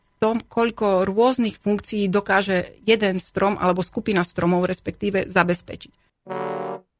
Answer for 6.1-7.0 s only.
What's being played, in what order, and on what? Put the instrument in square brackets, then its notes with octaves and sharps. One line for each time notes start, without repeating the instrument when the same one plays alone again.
[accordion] D3 G3 A#3 [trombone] F#3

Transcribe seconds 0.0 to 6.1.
tom, koľko rôznych funkcií dokáže jeden strom alebo skupina stromov respektíve zabezpečiť.